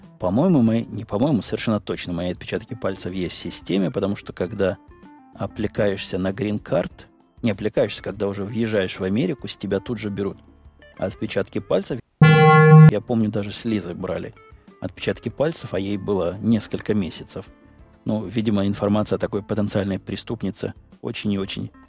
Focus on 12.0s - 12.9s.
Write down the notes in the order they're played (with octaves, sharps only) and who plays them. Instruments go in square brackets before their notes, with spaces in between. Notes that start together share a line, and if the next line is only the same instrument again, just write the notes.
[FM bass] D#3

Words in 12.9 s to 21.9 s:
Я помню, даже с Лизой брали отпечатки пальцев, а ей было несколько месяцев– ну, видимо, информация о такой потенциальной преступнице очень и очень